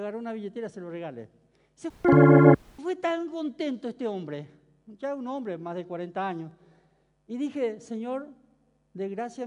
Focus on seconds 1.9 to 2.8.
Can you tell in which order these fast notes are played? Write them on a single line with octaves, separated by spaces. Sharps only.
F4 C#4 D3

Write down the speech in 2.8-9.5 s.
fue tan contento este hombre, ya un hombre más de 40 años. Y dije, Señor, de gracia